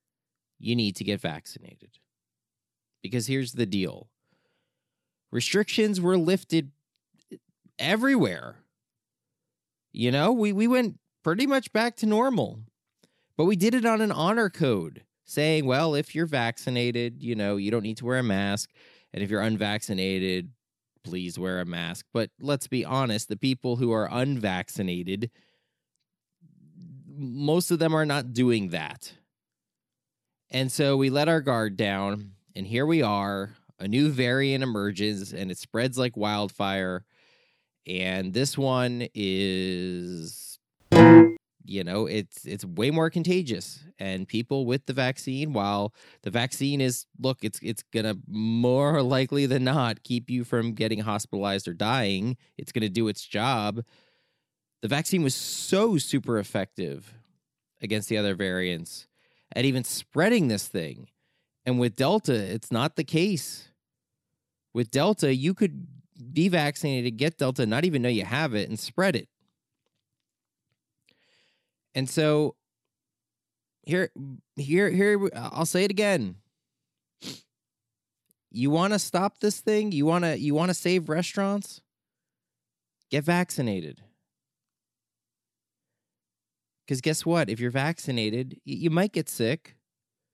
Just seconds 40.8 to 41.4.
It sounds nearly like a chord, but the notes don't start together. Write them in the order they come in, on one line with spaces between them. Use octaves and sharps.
F3 E3 A#2